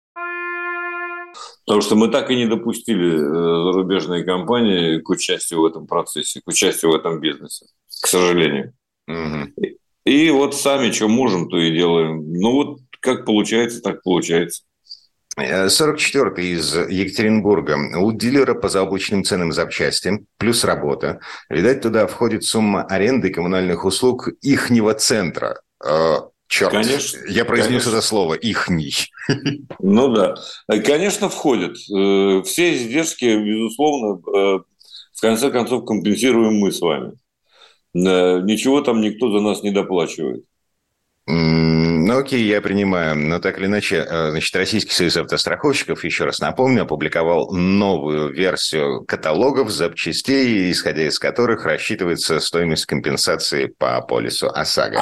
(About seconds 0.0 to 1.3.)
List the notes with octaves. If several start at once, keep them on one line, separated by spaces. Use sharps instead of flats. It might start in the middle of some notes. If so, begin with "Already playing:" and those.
F4